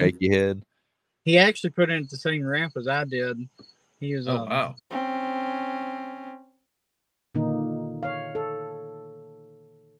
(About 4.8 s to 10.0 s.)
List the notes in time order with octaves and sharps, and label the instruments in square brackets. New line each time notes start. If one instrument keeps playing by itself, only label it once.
[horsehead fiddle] C4 C#4
[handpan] A#2 D3 D#3 A#3 D#4
C#5 F5
A4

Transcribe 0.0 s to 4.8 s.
a shaky head. He actually put in at the same ramp as I did. He was Oh, uh, wow.